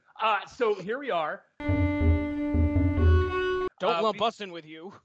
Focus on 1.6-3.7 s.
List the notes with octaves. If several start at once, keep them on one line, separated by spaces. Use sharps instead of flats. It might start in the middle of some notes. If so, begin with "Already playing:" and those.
Already playing: D4
F#2
E2
D4
E2
F#2
E2 F#4
F#4